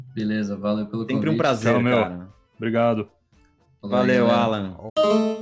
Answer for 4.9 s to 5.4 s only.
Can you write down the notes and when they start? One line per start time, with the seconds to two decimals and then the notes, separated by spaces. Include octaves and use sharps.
4.97 D#4
5.04 G#3
5.10 A3